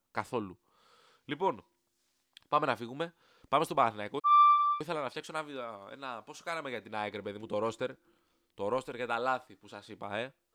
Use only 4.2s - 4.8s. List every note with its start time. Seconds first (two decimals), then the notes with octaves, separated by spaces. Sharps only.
4.24 D6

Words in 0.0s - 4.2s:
Καθόλου. Λοιπόν, πάμε να φύγουμε. Πάμε στον Παναθηναϊκό.